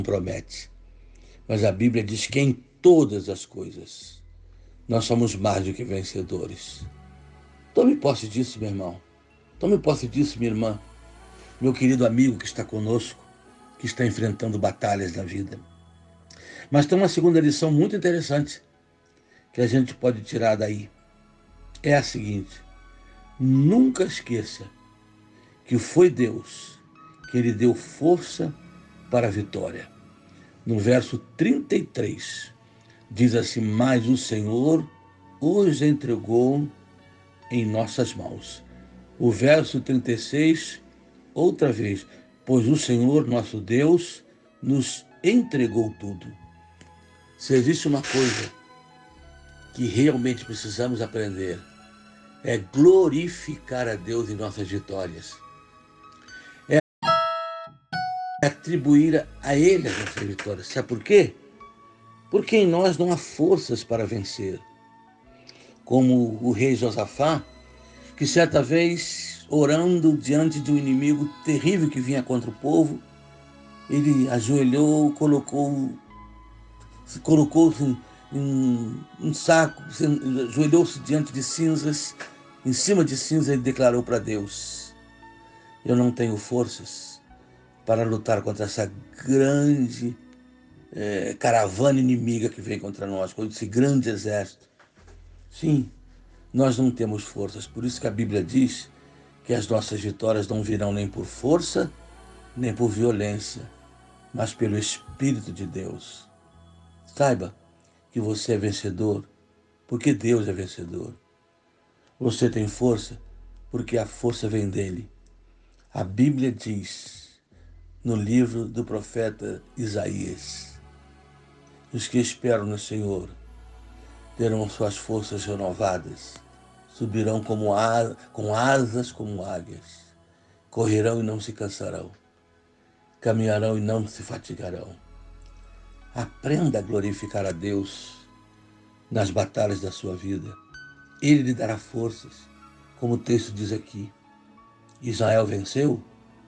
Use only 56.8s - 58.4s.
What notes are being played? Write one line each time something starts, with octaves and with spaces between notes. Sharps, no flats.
E5 G#5 A#5
F#5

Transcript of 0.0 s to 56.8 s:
promete. Mas a Bíblia diz que em todas as coisas nós somos mais do que vencedores. Tome posse disso, meu irmão. Tome posse disso, minha irmã. Meu querido amigo que está conosco, que está enfrentando batalhas na vida. Mas tem uma segunda lição muito interessante que a gente pode tirar daí. É a seguinte: nunca esqueça que foi Deus que lhe deu força para a vitória. No verso 33, diz assim: Mas o Senhor os entregou em nossas mãos. O verso 36, outra vez, pois o Senhor nosso Deus nos entregou tudo. Se existe uma coisa que realmente precisamos aprender é glorificar a Deus em nossas vitórias. É